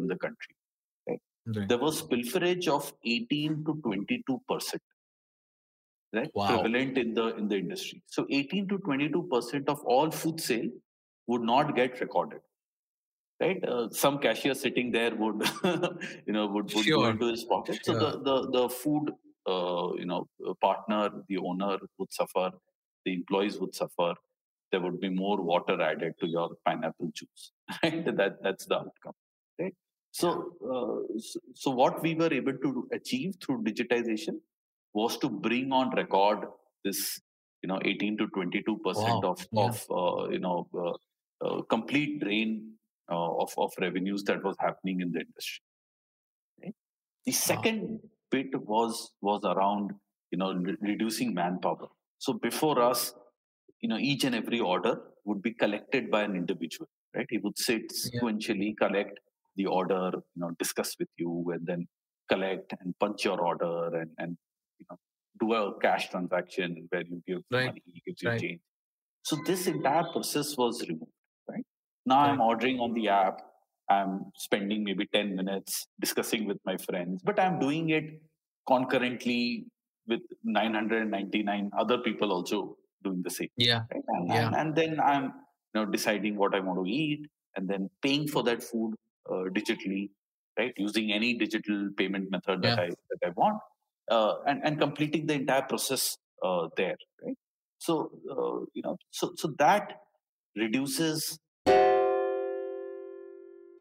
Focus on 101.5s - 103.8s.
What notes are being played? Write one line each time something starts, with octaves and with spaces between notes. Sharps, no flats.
F4 G4 C5 D#5 F#5